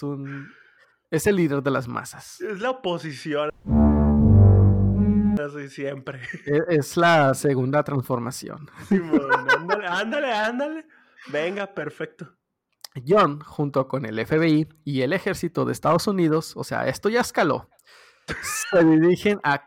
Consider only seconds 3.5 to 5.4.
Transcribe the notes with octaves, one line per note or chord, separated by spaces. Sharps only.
D2
G1
G#3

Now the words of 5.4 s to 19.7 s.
así siempre. Es, es la segunda transformación. Simón, ándale, ándale, ándale. Venga, perfecto. John, junto con el FBI y el ejército de Estados Unidos, o sea, esto ya escaló, se dirigen a